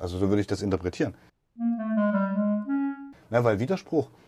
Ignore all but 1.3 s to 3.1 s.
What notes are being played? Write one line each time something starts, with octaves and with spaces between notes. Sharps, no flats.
A#3
A3
G#3
G3
G#3
C#4